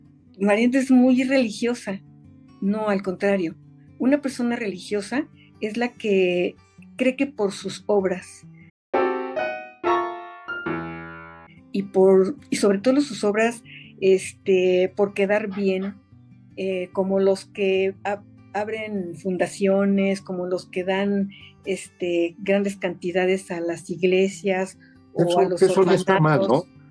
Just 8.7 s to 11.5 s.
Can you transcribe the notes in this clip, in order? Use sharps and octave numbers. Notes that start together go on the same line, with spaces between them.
C4 F#4 G4 A4
D#5 F#5
F4 A4 E5 A#5 C#6
F6
E2